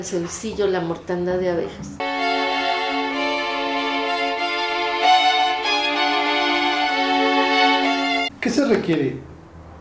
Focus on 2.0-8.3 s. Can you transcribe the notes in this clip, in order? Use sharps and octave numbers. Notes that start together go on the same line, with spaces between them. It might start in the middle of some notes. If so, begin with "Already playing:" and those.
Already playing: C#4 F#4 A4
F5
F5
C#4 F4 A4 D5
D5
F5
D4 F4 A4 F5
F#5
D4 F4 G#4 G#5
F#5
F#5
C#4 F#4 A4
F#5
F5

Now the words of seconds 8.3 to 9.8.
¿Qué se requiere